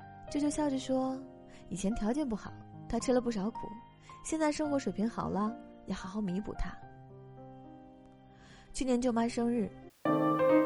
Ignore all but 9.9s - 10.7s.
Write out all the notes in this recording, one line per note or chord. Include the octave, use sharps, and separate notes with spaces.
D#3 A3 C4 D5
C5
D#4